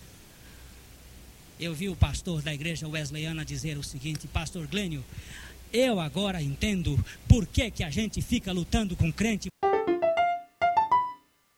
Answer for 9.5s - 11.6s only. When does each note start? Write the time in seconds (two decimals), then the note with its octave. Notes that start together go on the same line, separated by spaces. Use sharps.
9.63 G4
9.73 A4
9.87 F4
10.02 E5
10.17 F5
10.62 F5
10.77 A5
10.92 B5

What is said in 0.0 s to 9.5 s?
Eu vi o pastor da igreja wesleyana dizer o seguinte: Pastor Glênio, eu agora entendo por que, que a gente fica lutando com crente